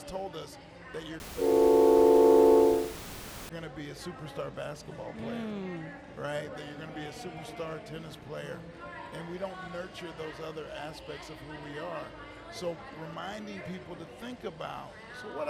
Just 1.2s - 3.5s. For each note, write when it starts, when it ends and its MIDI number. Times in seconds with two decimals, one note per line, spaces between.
1.40 2.91 61
1.40 2.91 65
1.40 2.91 66
1.40 2.91 69
1.40 2.91 71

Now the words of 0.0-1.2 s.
told us that you're